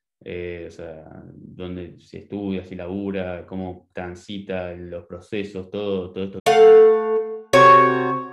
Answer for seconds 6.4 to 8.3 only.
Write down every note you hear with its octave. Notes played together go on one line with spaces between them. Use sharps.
A3 F5 F#5
C3 F#4 C#5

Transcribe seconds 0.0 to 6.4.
Eh, o sea, dónde se estudia, si labura, cómo transita los procesos, todo, todo esto